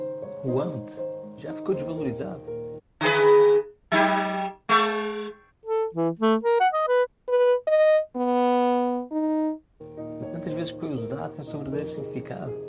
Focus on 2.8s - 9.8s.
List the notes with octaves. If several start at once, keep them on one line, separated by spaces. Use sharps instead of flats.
D3 G#4 B4
F#3 D#4 G4
G#3
A4
E3
A3
A#4
F#5
D#5
B4
B4
D#5
B3
D#4